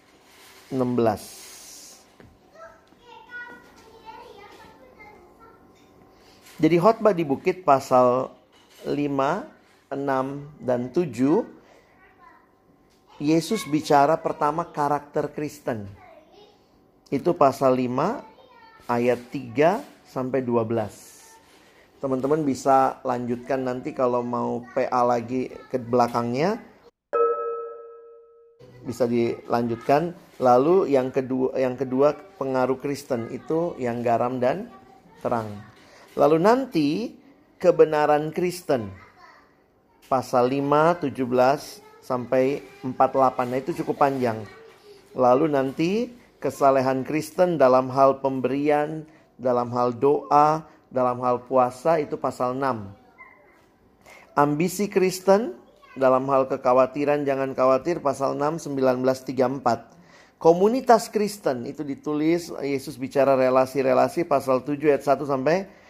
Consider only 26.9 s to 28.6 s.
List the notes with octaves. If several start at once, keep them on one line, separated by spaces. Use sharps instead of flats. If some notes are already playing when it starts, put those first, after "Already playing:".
A#4 D5